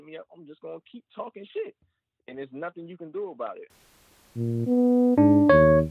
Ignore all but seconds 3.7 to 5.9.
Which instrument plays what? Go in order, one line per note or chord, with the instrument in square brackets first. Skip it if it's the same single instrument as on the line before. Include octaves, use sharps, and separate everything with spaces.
[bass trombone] A#2
B3
[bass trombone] G#2 [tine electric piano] D4
[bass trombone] D#2 [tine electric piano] C#5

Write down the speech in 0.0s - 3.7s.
me up, I'm just gonna keep talking shit. And there's nothing you can do about it.